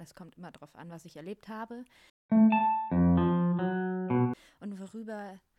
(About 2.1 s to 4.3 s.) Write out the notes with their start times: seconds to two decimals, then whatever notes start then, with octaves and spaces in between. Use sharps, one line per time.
2.32 A3
2.52 A5
2.91 F2
3.17 F3
3.59 F#3
4.10 B2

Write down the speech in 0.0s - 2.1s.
Es kommt immer darauf an, was ich erlebt habe